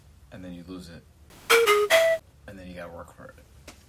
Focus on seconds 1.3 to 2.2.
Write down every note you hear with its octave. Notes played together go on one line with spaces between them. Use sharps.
A#4
G#4
E5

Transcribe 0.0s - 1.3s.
and then you lose it,